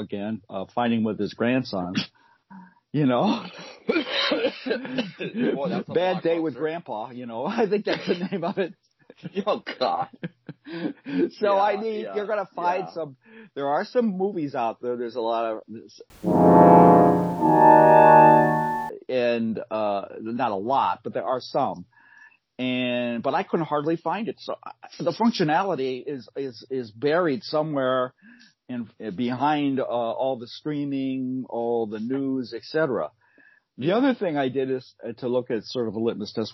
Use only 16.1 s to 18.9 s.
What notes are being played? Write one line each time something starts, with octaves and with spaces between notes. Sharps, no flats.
F2 G#2 B2 D3 E3 F3
D#2 D#4 F#4 D5 G#5 A5